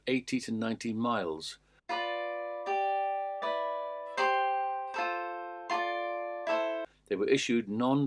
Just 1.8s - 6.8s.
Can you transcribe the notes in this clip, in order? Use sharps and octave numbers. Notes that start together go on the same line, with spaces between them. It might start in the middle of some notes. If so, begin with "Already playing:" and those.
F4 B4 D5
G4 D5
E4 B4 D5
G4 C5 C6
F4 A4 C5
F4 A4 D5 C6
E4 A4 C5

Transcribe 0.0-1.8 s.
80 to 90 miles.